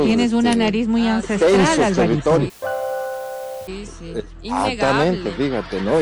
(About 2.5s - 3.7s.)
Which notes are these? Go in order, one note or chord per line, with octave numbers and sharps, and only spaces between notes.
C5 D5 E5 G5 F#6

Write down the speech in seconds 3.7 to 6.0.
Sí, sí. Exactamente, Innegable. fíjate, ¿no?